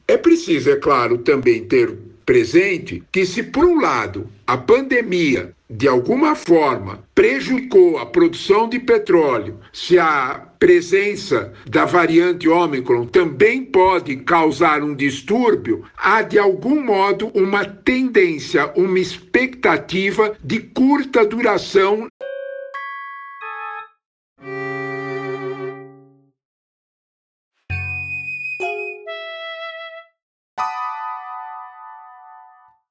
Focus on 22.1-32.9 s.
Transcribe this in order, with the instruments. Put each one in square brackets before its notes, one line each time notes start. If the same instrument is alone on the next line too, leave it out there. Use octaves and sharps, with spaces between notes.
[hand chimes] C5 C#5
C#6 G#6 B6
[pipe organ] A4 G#5 D#6
[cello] C#3 G4
[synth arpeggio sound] F#2 C#3 C#7 [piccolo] D#7
[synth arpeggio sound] F#4 G#4 F5
[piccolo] E5
[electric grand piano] F#5 A5 B5 D6 D#6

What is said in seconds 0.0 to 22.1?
É preciso, é claro, também ter presente que, se por um lado a pandemia de alguma forma prejudicou a produção de petróleo, se a presença da variante Ômicron também pode causar um distúrbio, há de algum modo uma tendência, uma expectativa de curta duração.